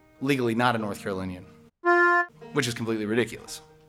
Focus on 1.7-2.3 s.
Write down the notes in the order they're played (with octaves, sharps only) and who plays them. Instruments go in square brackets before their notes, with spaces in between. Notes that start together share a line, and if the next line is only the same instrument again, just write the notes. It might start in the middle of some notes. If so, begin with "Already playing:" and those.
[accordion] F4